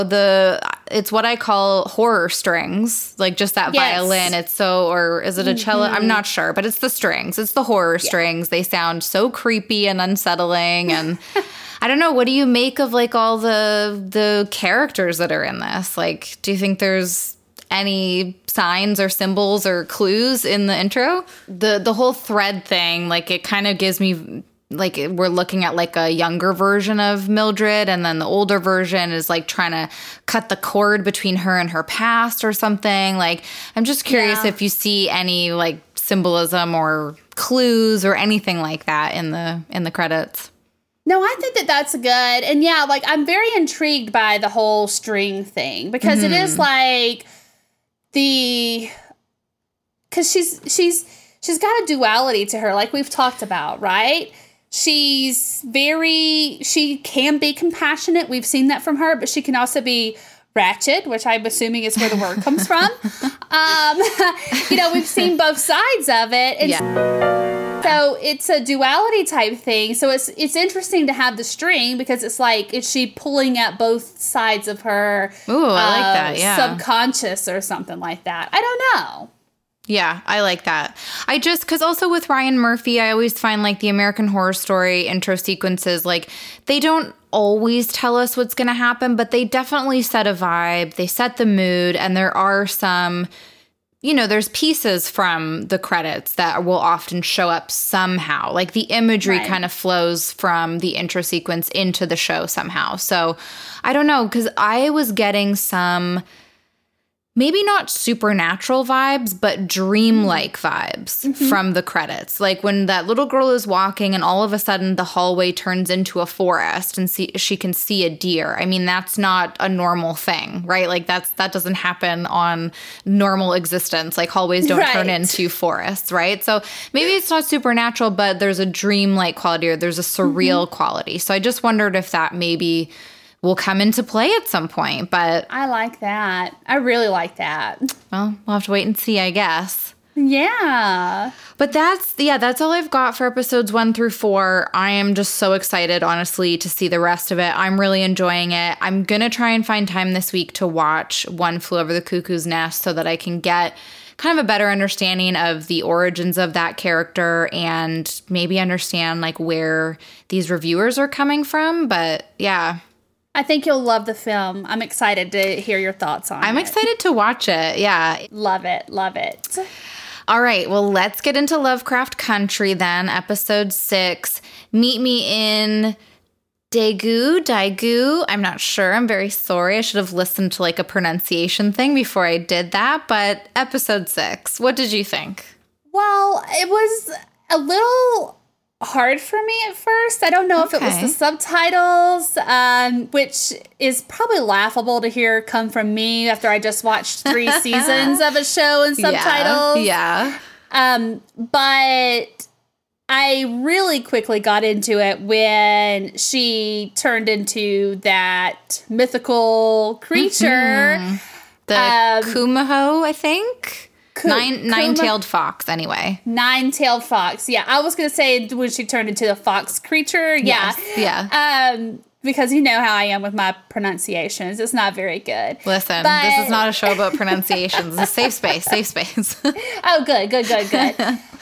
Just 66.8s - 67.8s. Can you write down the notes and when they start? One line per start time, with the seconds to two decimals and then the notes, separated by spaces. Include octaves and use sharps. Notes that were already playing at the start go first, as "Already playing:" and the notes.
Already playing: B2 F#3 A#3
66.96 B4 D#5
67.21 D5 F5